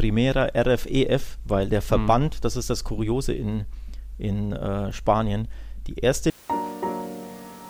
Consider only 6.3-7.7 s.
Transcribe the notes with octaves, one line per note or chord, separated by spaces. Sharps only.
F#3 A#3 D4 A#5
F#3 A#3 D4 A#5